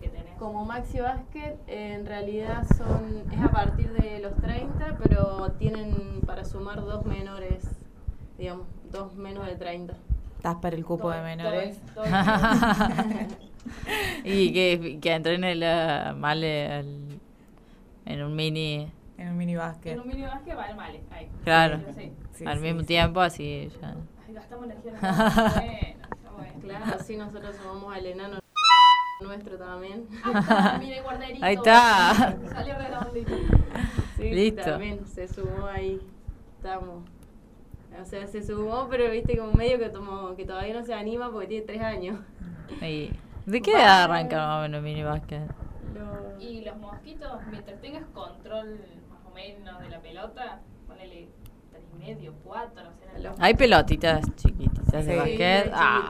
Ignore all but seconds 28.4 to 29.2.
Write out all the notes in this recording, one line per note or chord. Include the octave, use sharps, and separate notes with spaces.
D#6
E6
B5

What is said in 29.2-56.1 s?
nuestro también. Ahí está, mire, guarderito. Ahí está. Salió redondito. Sí, Listo. también se sumó ahí. Estamos. O sea, se sumó, pero viste como medio que, tomó, que todavía no se anima porque tiene tres años. Y- ¿De qué edad arranca más o menos mini básquet? Lo- Y los mosquitos, mientras tengas control más o menos de la pelota, ponele tres y medio, cuatro, no sé. en el- Los- Hay pelotitas chiquititas de Sí, muy Ah,